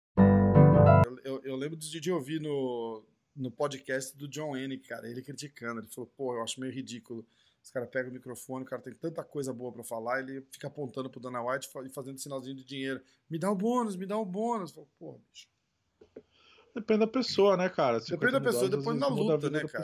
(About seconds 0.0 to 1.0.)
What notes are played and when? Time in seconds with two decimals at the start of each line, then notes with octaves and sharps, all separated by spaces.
0.17 G1 G2 G3 G4 A5 A#6
0.54 D3 F3 G3 A3 B3 D4
0.73 G2 B2 D3 G#3
0.86 E5 F5 B5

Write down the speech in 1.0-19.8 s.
Eu, eu, eu lembro de, de ouvir no, no podcast do John N, cara, ele criticando. Ele falou, pô, eu acho meio ridículo. Os caras pegam o microfone, o cara tem tanta coisa boa para falar, ele fica apontando pro Dana White e fazendo sinalzinho de dinheiro. Me dá um bônus, me dá um bônus. Falo, porra, bicho. Depende da pessoa, né, cara? Depende da pessoa, depende da luta, né, cara?